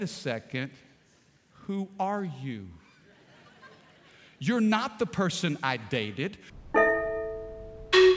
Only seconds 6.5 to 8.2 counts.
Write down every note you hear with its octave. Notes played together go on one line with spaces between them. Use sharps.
E4 A4 E5
F#4